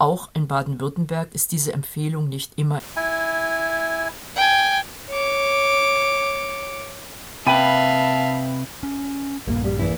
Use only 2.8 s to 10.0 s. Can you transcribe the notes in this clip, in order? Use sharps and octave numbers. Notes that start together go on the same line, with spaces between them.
E4 G#5
G5 G#5
C#5 D6
C3 B4 E5 F5 G5 A5 B5 D#7
C#4
A#1 G2 A#2 A#3
G3
E2 A#3 E4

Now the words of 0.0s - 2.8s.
auch in Baden-Württemberg ist diese Empfehlung nicht immer